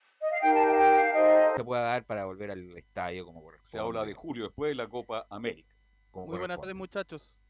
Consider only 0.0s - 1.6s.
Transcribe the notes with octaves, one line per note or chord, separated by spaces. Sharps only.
D#5
F5
D#4 G4 A#4 G5
A5
G5
F5
G5
F5
D#4 A4 C5 D#5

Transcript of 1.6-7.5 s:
se pueda dar para volver al estadio como corresponde. Se habla de julio después de la Copa América. como Muy buenas tardes muchachos.